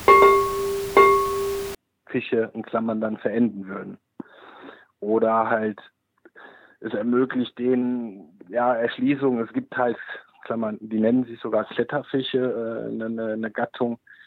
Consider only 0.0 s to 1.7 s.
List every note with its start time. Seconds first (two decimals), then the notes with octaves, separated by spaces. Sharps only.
0.08 G4
0.22 G4
0.97 G4